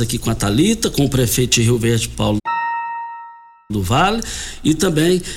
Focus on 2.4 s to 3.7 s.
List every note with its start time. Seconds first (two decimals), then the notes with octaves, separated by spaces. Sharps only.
2.45 A#5 E6